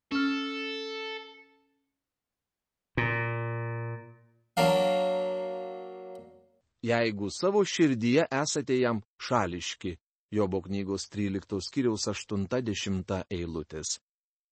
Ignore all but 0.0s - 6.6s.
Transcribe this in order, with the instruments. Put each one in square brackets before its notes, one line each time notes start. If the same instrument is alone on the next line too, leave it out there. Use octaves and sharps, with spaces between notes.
[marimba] C#4 F6 [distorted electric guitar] A4
[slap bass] A#2
[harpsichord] F#3 A#3 D4 F5